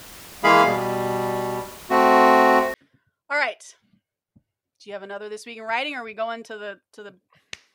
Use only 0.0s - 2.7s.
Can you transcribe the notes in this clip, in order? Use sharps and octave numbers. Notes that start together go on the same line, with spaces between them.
E3 G#3 A#3 G#4 F5 B5
B2 G3
A3 C4 F#4